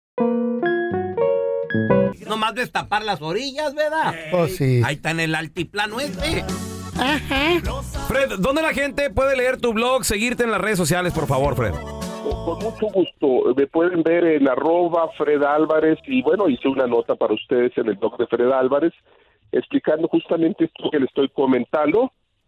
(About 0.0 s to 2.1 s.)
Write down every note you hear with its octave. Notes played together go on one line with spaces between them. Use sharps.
A#3 B4
F4 G#6
G2 F#4
A#4 C#5
A2 G#6
C2 G3 B4 C#5